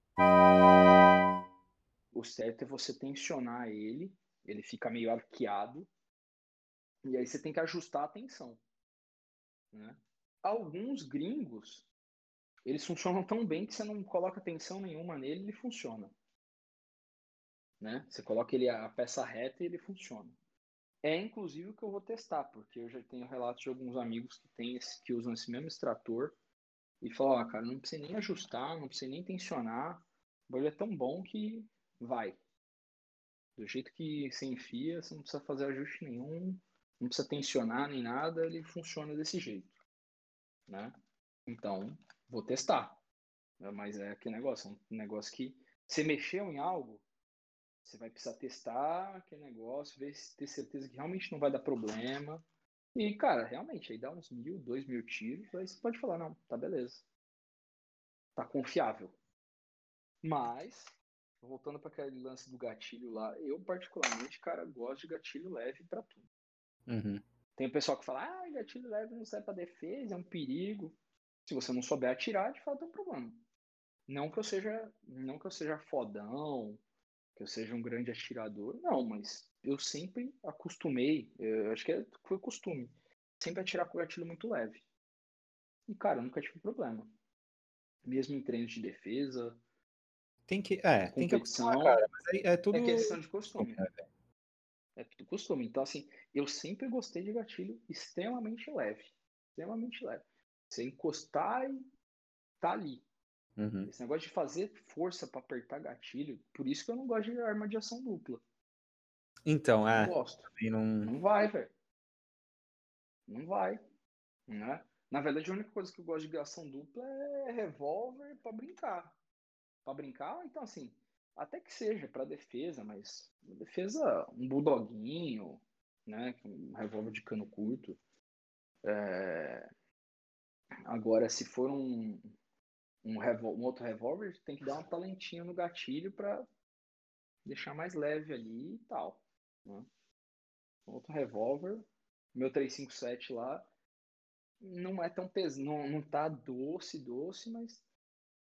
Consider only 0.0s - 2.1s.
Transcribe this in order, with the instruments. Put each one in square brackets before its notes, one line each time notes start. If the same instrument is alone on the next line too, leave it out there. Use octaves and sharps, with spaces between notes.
[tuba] F#2 [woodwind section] D#5 G5 B5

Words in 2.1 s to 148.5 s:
O certo é você tensionar ele, ele fica meio arqueado. E aí você tem que ajustar a tensão. Né? Alguns gringos, eles funcionam tão bem que você não coloca tensão nenhuma nele, ele funciona. Né? Você coloca ele a peça reta e ele funciona. É inclusive o que eu vou testar, porque eu já tenho relatos de alguns amigos que, tem esse, que usam esse mesmo extrator e falam, ó, cara, não precisa nem ajustar, não precisa nem tensionar, o bagulho é tão bom que vai. Do jeito que você enfia, você não precisa fazer ajuste nenhum, não precisa tensionar nem nada, ele funciona desse jeito, né? Então, vou testar. Mas é aquele negócio, um negócio que você mexeu em algo, você vai precisar testar aquele negócio, ver se ter certeza que realmente não vai dar problema. E, cara, realmente, aí dá uns mil, dois mil tiros, aí você pode falar, não, tá beleza. Tá confiável. Mas, voltando para aquele lance do gatilho lá, eu particularmente, cara, gosto de gatilho leve para tudo. Uhum. Tem o pessoal que fala, ah, gatilho leve não serve para defesa, é um perigo. Se você não souber atirar, de fato é um problema. Não que eu seja, não que eu seja fodão, que eu seja um grande atirador, não, mas eu sempre acostumei, eu acho que é, foi costume, sempre atirar com o gatilho muito leve. E, cara, eu nunca tive problema. Mesmo em treinos de defesa. Tem que, é, tem que acostumar, cara, mas é, é tudo. É questão de costume. É, é tudo costume. Então, assim, eu sempre gostei de gatilho extremamente leve. Extremamente leve. Você encostar e tá ali. Uhum. Esse negócio de fazer força para apertar gatilho, por isso que eu não gosto de arma de ação dupla. Então, é. Não gosto. Não... não vai, velho. Não vai. Né? Na verdade, a única coisa que eu gosto de ação dupla é revólver para brincar. Para brincar, então assim, até que seja para defesa, mas defesa, um bulldoguinho, né? Um revólver de cano curto. É... Agora, se for um, um, um outro revólver, tem que dar um talentinho no gatilho para deixar mais leve ali e tal. Né? Outro revólver, meu 357 lá, não é tão pesado, não, não tá doce, doce, mas